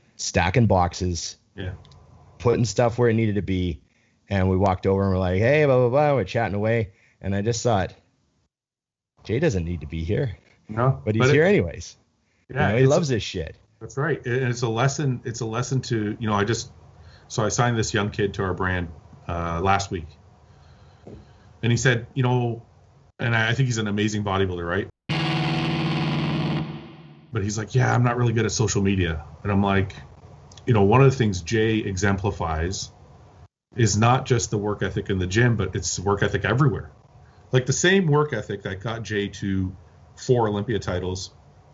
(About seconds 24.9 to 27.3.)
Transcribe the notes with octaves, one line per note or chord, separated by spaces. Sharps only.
D2 E3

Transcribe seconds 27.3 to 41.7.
But he's like, yeah, I'm not really good at social media, and I'm like, you know, one of the things Jay exemplifies is not just the work ethic in the gym, but it's work ethic everywhere. Like the same work ethic that got Jay to four Olympia titles